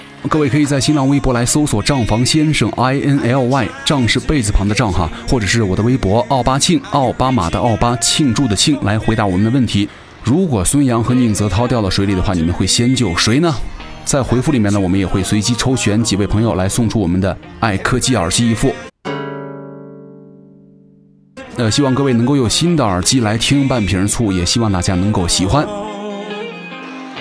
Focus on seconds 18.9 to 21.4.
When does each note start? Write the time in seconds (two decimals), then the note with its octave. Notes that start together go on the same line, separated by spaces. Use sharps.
19.05 D3 G3 A3 C#4 G#4